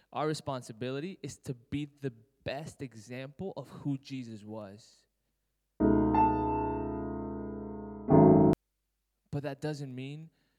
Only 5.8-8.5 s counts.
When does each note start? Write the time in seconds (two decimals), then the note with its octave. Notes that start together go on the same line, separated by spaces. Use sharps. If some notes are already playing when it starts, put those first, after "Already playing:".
Already playing: C#2 B2 A3 D#4
6.14 A5
8.08 G#1 F#2 D#3 A3